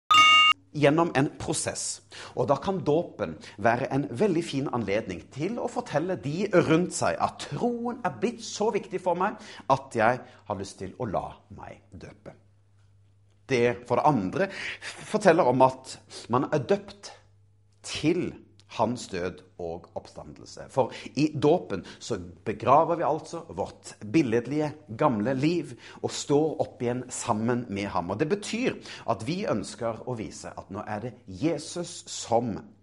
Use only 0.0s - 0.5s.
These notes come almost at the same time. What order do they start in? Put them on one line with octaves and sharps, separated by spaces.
D#6 F7 C#7